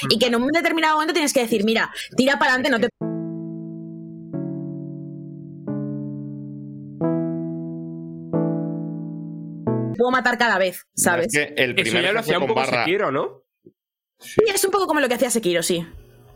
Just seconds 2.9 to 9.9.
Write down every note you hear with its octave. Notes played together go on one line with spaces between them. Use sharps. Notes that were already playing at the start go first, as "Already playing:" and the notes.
E3 A3 E4
D3 F#3 C#4 E4
C#3 G#3 D4
E3 B3 E4
E3 A3 D4
B2 A3 E4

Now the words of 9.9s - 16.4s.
puedo matar cada vez, ¿sabes? Es que el Eso primer ya lo hacía un poco barra. Sekiro, ¿no? Y es un poco como lo que hacía Sekiro, sí.